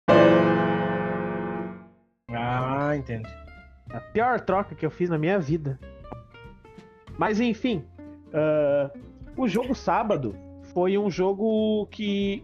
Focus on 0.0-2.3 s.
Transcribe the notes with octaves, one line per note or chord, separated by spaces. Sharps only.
F#1 A#2 E3 C5 D5